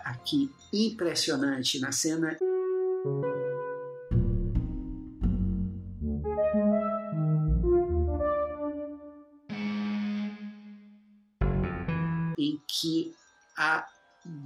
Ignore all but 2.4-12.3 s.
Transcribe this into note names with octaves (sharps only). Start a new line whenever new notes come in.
F#4
C#3
B4
D1 A#2
C4 D#4
F#1 A3
D2
G#4
D#5
G#3
E5
D#3
A#1
F4
D#2
D4
D5
D4
G#3 F#5
F#1
F2
E3